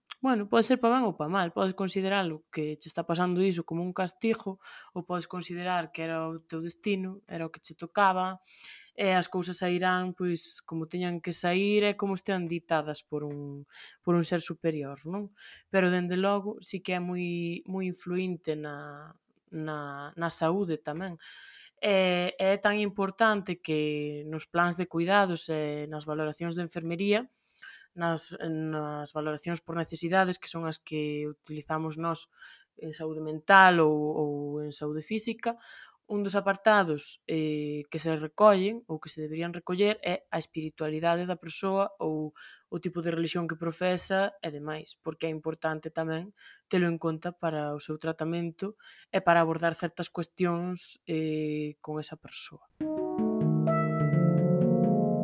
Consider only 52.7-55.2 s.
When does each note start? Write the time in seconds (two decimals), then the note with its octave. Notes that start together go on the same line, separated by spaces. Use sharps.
52.81 D#4
52.97 F#4
53.18 A3
53.41 D#3
53.67 E5
54.00 D3
54.13 F3
54.38 F#3
54.61 A#3
54.84 G#3